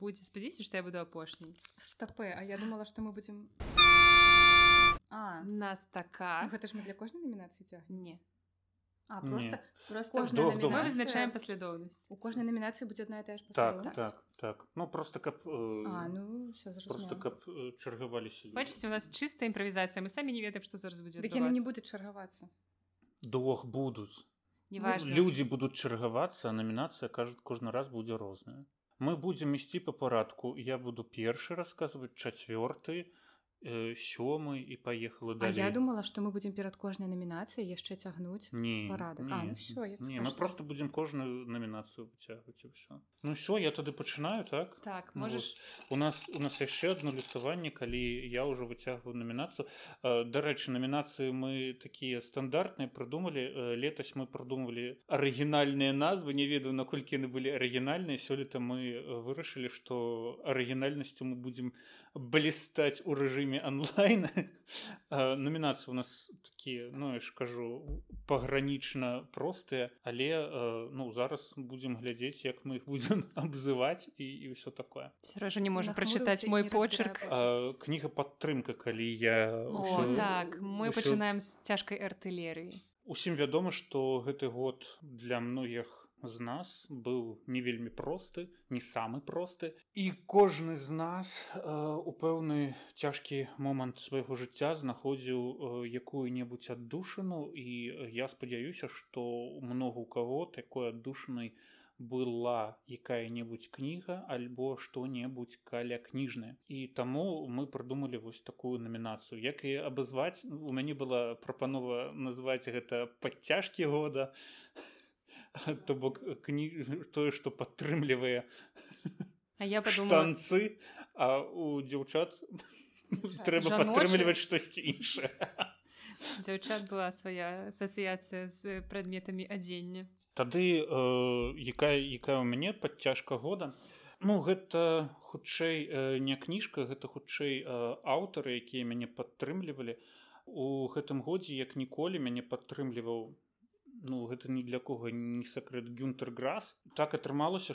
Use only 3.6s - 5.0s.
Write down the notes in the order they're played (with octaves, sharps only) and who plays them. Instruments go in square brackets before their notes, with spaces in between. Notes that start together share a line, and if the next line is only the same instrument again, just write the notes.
[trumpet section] F4 D6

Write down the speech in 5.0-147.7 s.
а. Нас така ну, гэта ж мы для кожнай намінацыі цяг не. А просто не. просто вызначаем паслядоўнасць у кожнай намінацыі будзе адна тая ж так так так. Ну просто каб э, а, ну, просто каб э, чаргаваліся бачыце у нас чыстая імправізацыя мы самі не ведаем што зараз будзе яны не будуць чаргавацца двух будуць неважно. ну, людзі будуць чаргавацца намінацыя кажуць кожны раз будзе розная. Мы будзем ісці па парадку я буду першы расказваць чацвёрты Э, сёмы і паехала да я думала что мы будем перад кожнай намінацыяй яшчэ цягнуць не парадак не, ну, все, не мы просто будем кожную намінацыю выцягваць все ну все я тады пачынаю так? Так ну, можешь вот. у нас у нас яшчэ одно лісаванне калі я ўжо выцягваю намінацыю дарэчы намінацыі мы такія стандартныя прыдумалі летась мы прыдумвалі арыгінальныя назвы не ведаю наколькі яны былі арыгінальныя сёлета мы вырашылі что арыгінальнасцю мы будзем блістаць у рэжыме фільме онлайн. Номінацыі у нас такія ну я ж кажу пагранічна простыя але ну зараз будзем глядзець як мы их будзем абзываць і, і ўсё такое. Сража не можа прачытаць мой почерк. кніга падтрымка калі я О, ўжо, так мы ўсё... пачынаем з цяжкай артылерыі. Усім вядома што гэты год для многіх з нас быў не вельмі просты не самы просты. І кожны з нас э, у пэўны цяжкі момант свайго жыцця знаходзіў э, якую-небудзь аддушыну. І я спадзяюся што многа у каго такой аддушанай была якая-небудзь кніга альбо што-небудзь каля кніжная і таму мы прыдумалі вось такую намінацыю. Як і абазваць у мяне была прапанова назваць гэта падцяжкі года то бок кні тое што падтрымлівае А я танцы а у дзяўчат трэба падтрымліваць штосьці іншае. Дзяўчат была свая асацыяцыя з прадметамі адзення. Тады э, якая якая ў мяне падцяжка года. Ну гэта хутчэй э, не кніжка гэта хутчэй э, аўтары якія мяне падтрымлівалі. У гэтым годзе як ніколі мяне падтрымліваў ну гэта ні для кого не сакрэт. Гюнтер грас. Так атрымалася